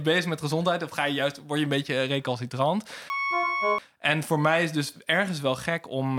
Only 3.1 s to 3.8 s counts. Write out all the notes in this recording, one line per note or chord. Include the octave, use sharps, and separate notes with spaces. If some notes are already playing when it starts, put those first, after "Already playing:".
Already playing: C#6
F4
G#3